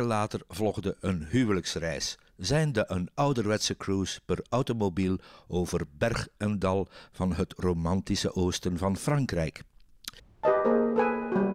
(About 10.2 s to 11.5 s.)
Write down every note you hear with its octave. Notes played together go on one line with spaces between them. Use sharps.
G4 B4 D#5 A5
A#3 G#4 A#4 C5
A4 B4 G#5
G3 F#4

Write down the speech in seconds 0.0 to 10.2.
later volgde een huwelijksreis, zijnde een ouderwetse cruise per automobiel over berg en dal van het romantische oosten van Frankrijk.